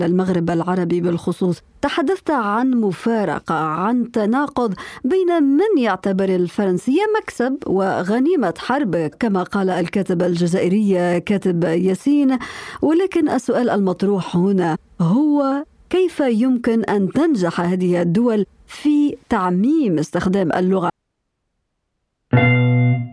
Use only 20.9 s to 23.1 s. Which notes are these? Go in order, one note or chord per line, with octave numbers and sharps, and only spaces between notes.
B2 F5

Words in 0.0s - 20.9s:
المغرب العربي. بالخصوص تحدثت عن مفارقة عن تناقض بين من يعتبر الفرنسية مكسب وغنيمة حرب كما قال الكاتب الجزائري كاتب ياسين. ولكن السؤال المطروح هنا هو كيف يمكن أن تنجح هذه الدول في تعميم استخدام اللغة